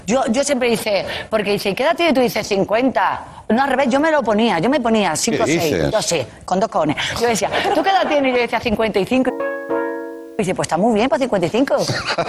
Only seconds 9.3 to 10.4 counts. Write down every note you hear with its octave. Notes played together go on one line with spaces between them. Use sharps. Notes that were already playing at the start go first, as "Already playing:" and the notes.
Already playing: C#4 E4 A#4
C#5
C#4 E4 A#4 C#5